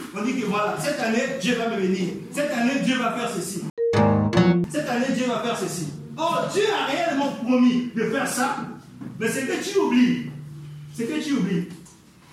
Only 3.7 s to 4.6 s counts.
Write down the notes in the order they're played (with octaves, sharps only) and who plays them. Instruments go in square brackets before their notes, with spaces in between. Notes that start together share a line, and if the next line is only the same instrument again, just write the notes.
[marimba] A#4
[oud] D#2 G#2
[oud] E2 F#3 [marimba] F3 F4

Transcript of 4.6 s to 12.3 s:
Cette année, Dieu va faire ceci. Oh, Dieu a réellement promis de faire ça, mais ce que tu oublies, ce que tu oublies,